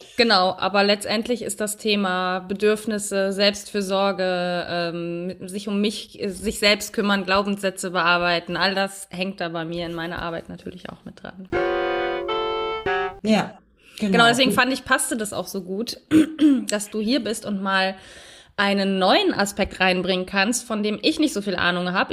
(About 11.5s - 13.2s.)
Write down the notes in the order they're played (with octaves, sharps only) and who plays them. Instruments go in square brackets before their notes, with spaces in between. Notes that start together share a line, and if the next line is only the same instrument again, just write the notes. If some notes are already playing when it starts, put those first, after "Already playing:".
[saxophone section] F3 B3 [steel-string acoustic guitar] F4 G4 C#5
[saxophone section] D3 A3 A4
[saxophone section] F#3 [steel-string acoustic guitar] G4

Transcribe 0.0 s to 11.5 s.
Genau, aber letztendlich ist das Thema Bedürfnisse, Selbstfürsorge, ähm, sich um mich, sich selbst kümmern, Glaubenssätze bearbeiten, all das hängt da bei mir in meiner Arbeit natürlich auch mit dran.